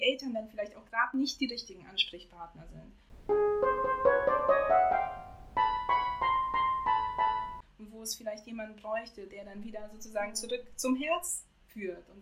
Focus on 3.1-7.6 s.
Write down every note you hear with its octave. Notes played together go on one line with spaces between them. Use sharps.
G#4
C5
C5
B4 C#5
C5 D5
C#5 D#5
E5 F#5
F5 G5
A5 B5
B5 C#6
A#5 C6
A#5 C6
A5 B5
A5 B5